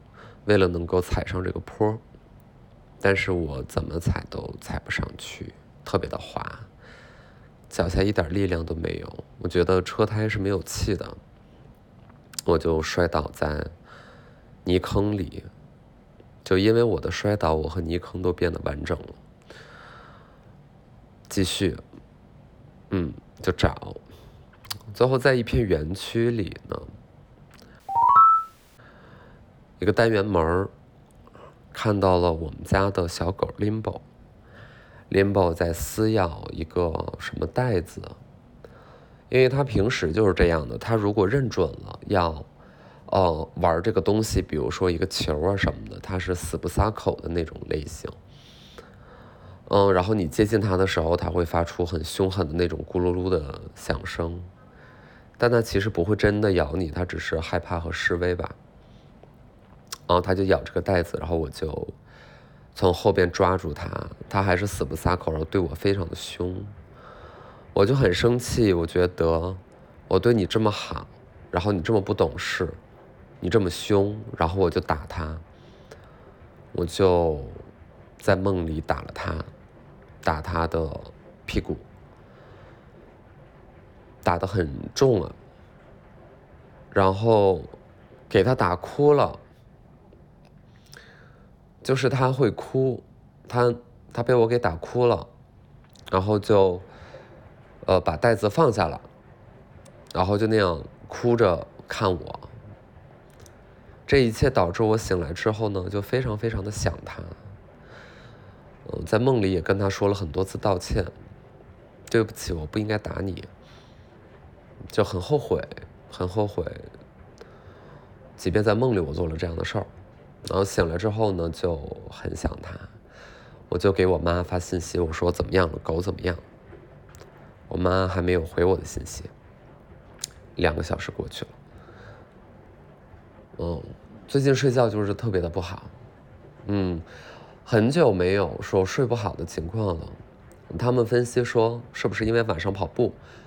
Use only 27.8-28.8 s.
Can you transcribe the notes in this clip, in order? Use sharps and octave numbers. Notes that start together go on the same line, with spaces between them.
G5
A#5
B5
C#6
E6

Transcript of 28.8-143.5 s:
一个单元门儿，看到了我们家的小狗 Limbo。Limbo 在撕咬一个什么袋子，因为它平时就是这样的。它如果认准了要，呃，玩这个东西，比如说一个球啊什么的，它是死不撒口的那种类型。嗯，然后你接近它的时候，它会发出很凶狠的那种咕噜噜的响声。但它其实不会真的咬你，它只是害怕和示威吧。然后它就咬这个袋子，然后我就从后边抓住它，它还是死不撒口，然后对我非常的凶。我就很生气，我觉得我对你这么好，然后你这么不懂事，你这么凶，然后我就打它，我就在梦里打了它，打它的屁股。打得很重啊，然后给他打哭了，就是他会哭，他他被我给打哭了，然后就呃把袋子放下了，然后就那样哭着看我，这一切导致我醒来之后呢，就非常非常的想他，嗯，在梦里也跟他说了很多次道歉，对不起，我不应该打你。就很后悔，很后悔。即便在梦里我做了这样的事儿，然后醒来之后呢，就很想他。我就给我妈发信息，我说怎么样了？狗怎么样？我妈还没有回我的信息。两个小时过去了，嗯，最近睡觉就是特别的不好，嗯，很久没有说睡不好的情况了。他们分析说，是不是因为晚上跑步？